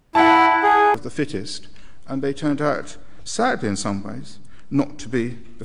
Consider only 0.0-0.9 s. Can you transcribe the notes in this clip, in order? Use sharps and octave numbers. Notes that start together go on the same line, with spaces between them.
E4 F#5 A5
G#4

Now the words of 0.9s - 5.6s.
of the fittest and they turned out, sadly in some ways, not to be the